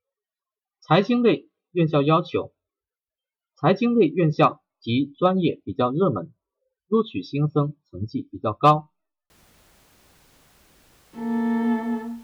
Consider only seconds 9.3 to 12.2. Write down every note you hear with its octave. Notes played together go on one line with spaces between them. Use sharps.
A#3 A4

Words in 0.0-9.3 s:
财经类院校要求，财经类院校及专业比较热门，录取新生成绩比较高，